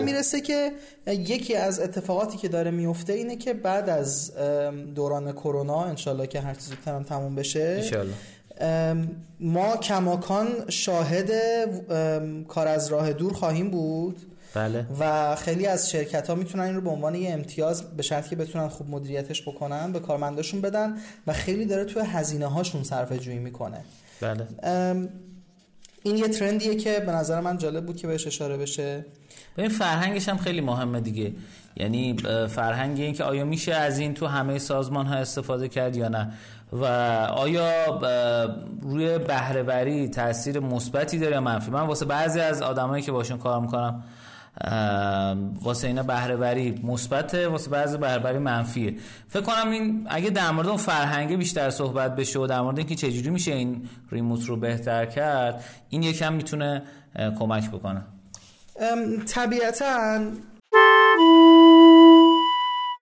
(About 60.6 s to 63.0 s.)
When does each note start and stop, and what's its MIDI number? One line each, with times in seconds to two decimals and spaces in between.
60.74 61.14 67
60.74 61.14 69
60.74 61.14 84
61.17 62.45 64
61.17 62.92 83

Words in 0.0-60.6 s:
می‌رسه که یکی از اتفاقاتی که داره میفته اینه که بعد از دوران کرونا انشالله که هر چیزی هم تموم بشه ما کماکان شاهد کار از راه دور خواهیم بود. بله. و خیلی از شرکت ها می‌تونن این رو به عنوان یه امتیاز به شرطی که بتونن خوب مدیریتش بکنن به کارمنداشون بدن و خیلی داره توی هزینه هاشون صرفه جویی می‌کنه. بله. این یه ترندیه که به نظر من جالب بود که بهش اشاره بشه. این فرهنگش هم خیلی مهمه دیگه. یعنی فرهنگ این که آیا میشه از این تو همه سازمان ها استفاده کرد یا نه؟ و آیا روی بهرهوری تاثیر مثبتی داره یا منفی؟ من واسه بعضی از آدمایی که باشون کار می‌کنم واسه اینا بهرهوری مثبته واسه بعضی بهرهوری منفیه. فکر کنم این اگه در مورد اون فرهنگه بیشتر صحبت بشه و در مورد اینکه چجوری میشه این ریموت رو بهتر کرد این یکم می‌تونه کمک بکنه. طبیعتا